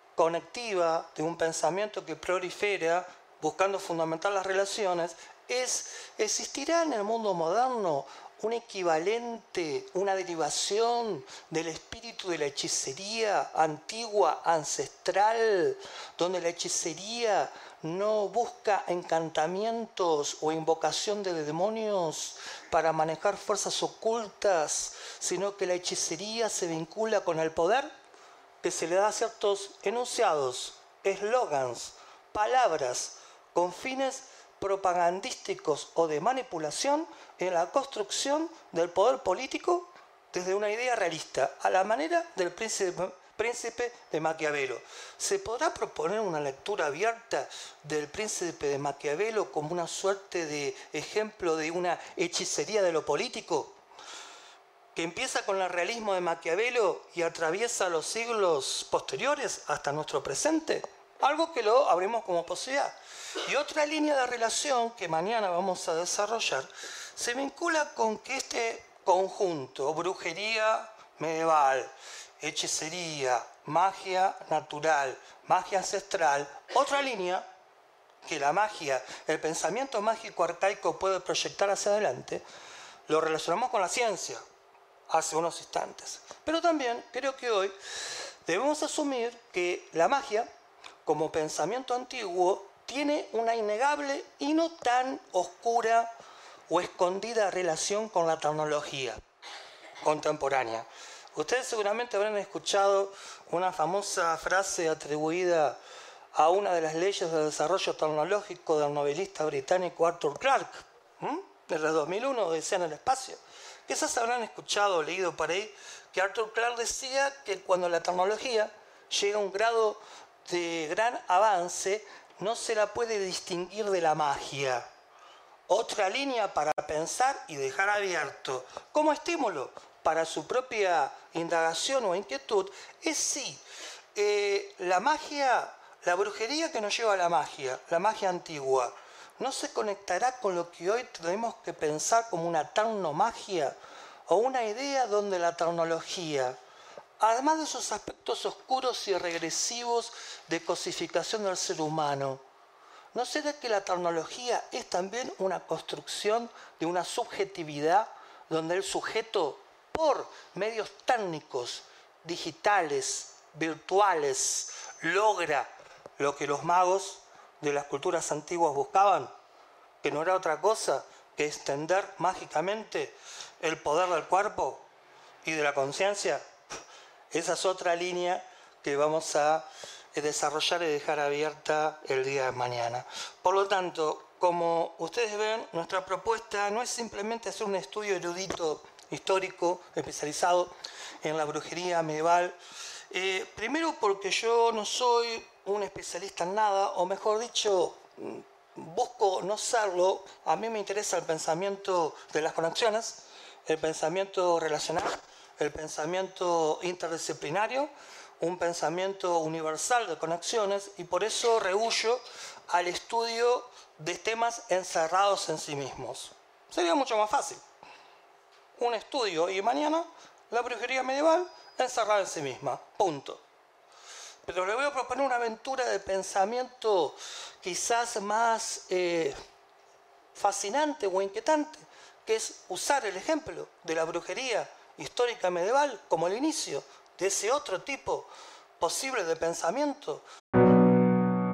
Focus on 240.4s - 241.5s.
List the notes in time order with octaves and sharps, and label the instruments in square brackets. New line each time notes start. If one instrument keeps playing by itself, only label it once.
[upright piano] B2 F#3 B3 D4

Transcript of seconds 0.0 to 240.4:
conectiva de un pensamiento que prolifera buscando fundamentar las relaciones es, ¿existirá en el mundo moderno un equivalente, una derivación del espíritu de la hechicería antigua, ancestral, donde la hechicería no busca encantamientos o invocación de demonios para manejar fuerzas ocultas, sino que la hechicería se vincula con el poder que se le da a ciertos enunciados, eslogans, palabras, con fines propagandísticos o de manipulación en la construcción del poder político desde una idea realista, a la manera del príncipe, príncipe de Maquiavelo. ¿Se podrá proponer una lectura abierta del príncipe de Maquiavelo como una suerte de ejemplo de una hechicería de lo político? que empieza con el realismo de Maquiavelo y atraviesa los siglos posteriores hasta nuestro presente. Algo que lo abrimos como posibilidad. Y otra línea de relación que mañana vamos a desarrollar se vincula con que este conjunto, brujería medieval, hechicería, magia natural, magia ancestral, otra línea que la magia, el pensamiento mágico arcaico puede proyectar hacia adelante, lo relacionamos con la ciencia hace unos instantes. Pero también creo que hoy debemos asumir que la magia, como pensamiento antiguo, tiene una innegable y no tan oscura o escondida relación con la tecnología contemporánea. Ustedes seguramente habrán escuchado una famosa frase atribuida a una de las leyes de desarrollo tecnológico del novelista británico Arthur Clarke, desde 2001, decía en el espacio. Quizás habrán escuchado o leído por ahí que Arthur Clarke decía que cuando la tecnología llega a un grado de gran avance, no se la puede distinguir de la magia. Otra línea para pensar y dejar abierto como estímulo para su propia indagación o inquietud es si eh, la magia, la brujería que nos lleva a la magia, la magia antigua, no se conectará con lo que hoy tenemos que pensar como una tecnomagia o una idea donde la tecnología, además de esos aspectos oscuros y regresivos de cosificación del ser humano. ¿No será que la tecnología es también una construcción de una subjetividad donde el sujeto, por medios técnicos, digitales, virtuales, logra lo que los magos de las culturas antiguas buscaban? Que no era otra cosa que extender mágicamente el poder del cuerpo y de la conciencia esa es otra línea que vamos a desarrollar y dejar abierta el día de mañana. Por lo tanto, como ustedes ven, nuestra propuesta no es simplemente hacer un estudio erudito histórico especializado en la brujería medieval. Eh, primero porque yo no soy un especialista en nada, o mejor dicho, mm, busco no serlo. A mí me interesa el pensamiento de las conexiones, el pensamiento relacional, el pensamiento interdisciplinario, un pensamiento universal de conexiones y por eso rehuyo al estudio de temas encerrados en sí mismos. Sería mucho más fácil. Un estudio y mañana la brujería medieval encerrada en sí misma. Punto. Pero le voy a proponer una aventura de pensamiento quizás más eh, fascinante o inquietante, que es usar el ejemplo de la brujería histórica medieval como el inicio de ese otro tipo posible de pensamiento